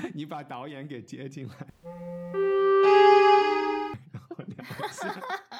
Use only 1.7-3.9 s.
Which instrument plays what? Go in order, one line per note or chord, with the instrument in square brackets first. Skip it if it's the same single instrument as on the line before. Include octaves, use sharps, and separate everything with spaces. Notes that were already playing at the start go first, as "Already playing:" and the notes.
[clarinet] F3
G4
[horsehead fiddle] G#4
[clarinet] D#4